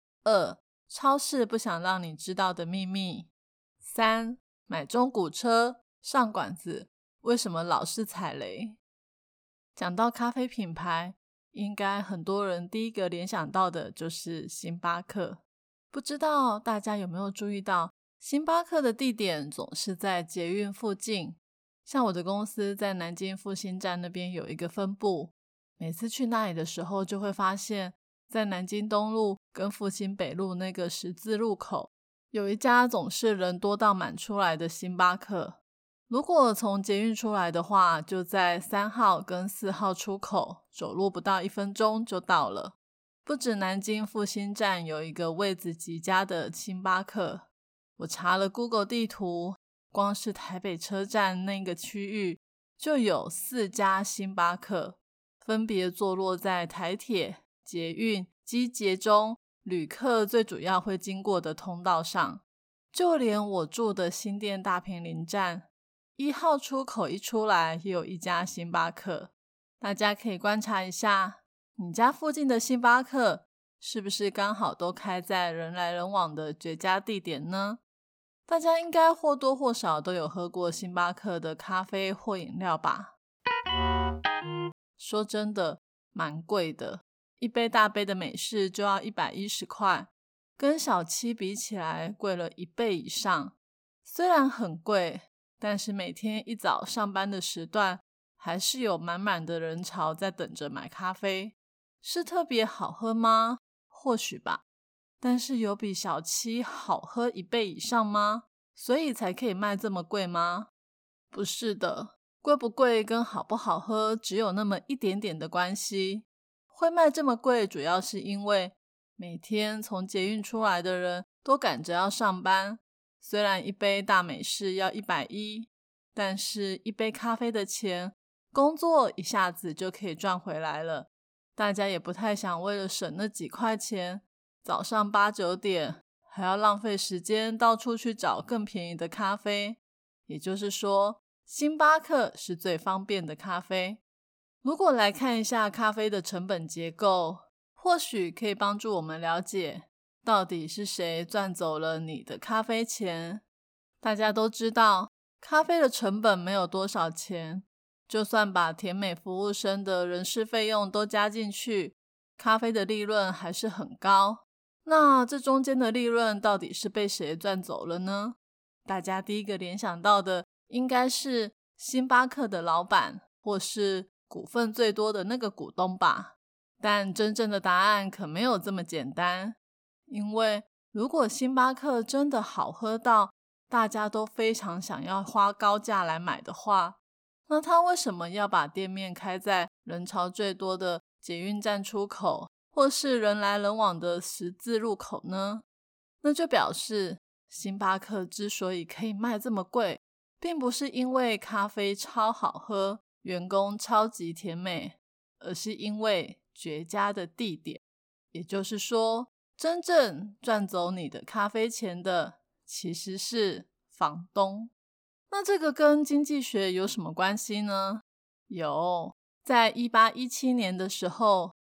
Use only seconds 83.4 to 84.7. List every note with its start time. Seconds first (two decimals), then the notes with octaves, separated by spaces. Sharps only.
83.47 A#4 B4
83.66 D#2 F#4 B5
84.25 D#4 G#4 G5
84.42 D#3 F4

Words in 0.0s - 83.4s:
二、超市不想让你知道的秘密；三、买中古车上馆子为什么老是踩雷？讲到咖啡品牌，应该很多人第一个联想到的就是星巴克。不知道大家有没有注意到，星巴克的地点总是在捷运附近。像我的公司在南京复兴站那边有一个分部，每次去那里的时候，就会发现，在南京东路跟复兴北路那个十字路口，有一家总是人多到满出来的星巴克。如果从捷运出来的话，就在三号跟四号出口，走路不到一分钟就到了。不止南京复兴站有一个位子极佳的星巴克，我查了 Google 地图。光是台北车站那个区域就有四家星巴克，分别坐落在台铁、捷运、机捷中旅客最主要会经过的通道上。就连我住的新店大平林站一号出口一出来，也有一家星巴克。大家可以观察一下，你家附近的星巴克是不是刚好都开在人来人往的绝佳地点呢？大家应该或多或少都有喝过星巴克的咖啡或饮料吧？